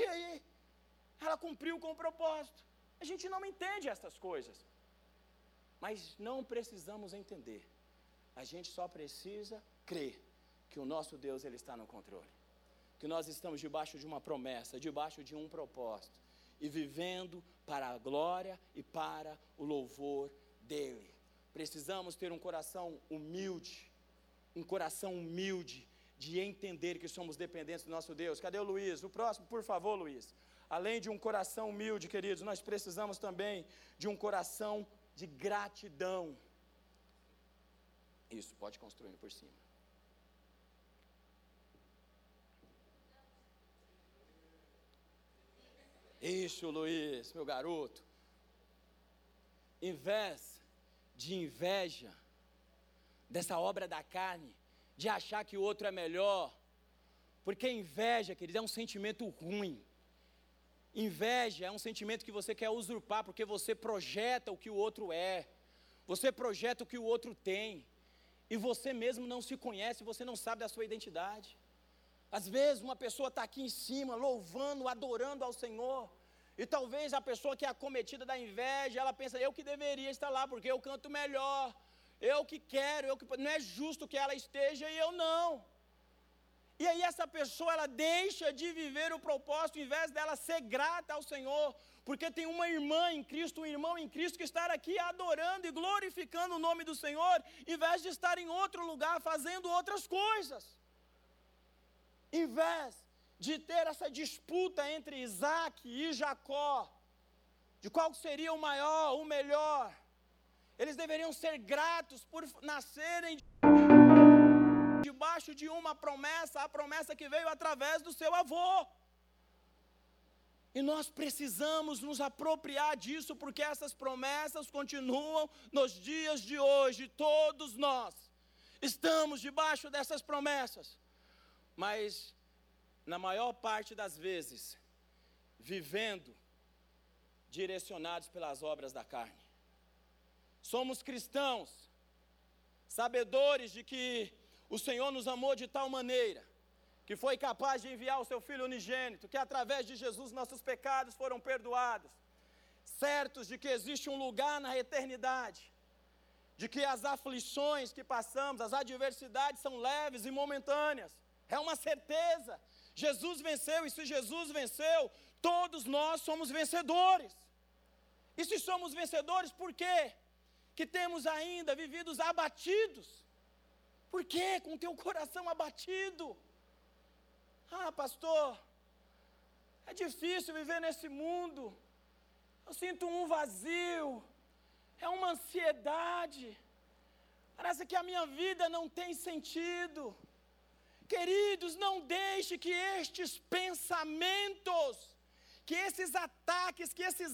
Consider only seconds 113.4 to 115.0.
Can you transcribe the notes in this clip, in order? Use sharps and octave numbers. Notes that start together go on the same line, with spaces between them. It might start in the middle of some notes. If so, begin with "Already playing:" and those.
C2 D4
B2 D4
D#4
D4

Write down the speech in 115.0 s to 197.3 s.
debaixo de uma promessa, a promessa que veio através do seu avô. E nós precisamos nos apropriar disso, porque essas promessas continuam nos dias de hoje. Todos nós estamos debaixo dessas promessas. Mas, na maior parte das vezes, vivendo direcionados pelas obras da carne. Somos cristãos sabedores de que o Senhor nos amou de tal maneira, que foi capaz de enviar o seu Filho unigênito, que através de Jesus nossos pecados foram perdoados, certos de que existe um lugar na eternidade, de que as aflições que passamos, as adversidades são leves e momentâneas, é uma certeza. Jesus venceu, e se Jesus venceu, todos nós somos vencedores. E se somos vencedores, por quê? que temos ainda vividos abatidos. Por quê? Com teu coração abatido. Ah, pastor, é difícil viver nesse mundo. Eu sinto um vazio. é uma ansiedade. Parece que a minha vida não tem sentido. Queridos, não deixe que estes pensamentos, que esses ataques, que esses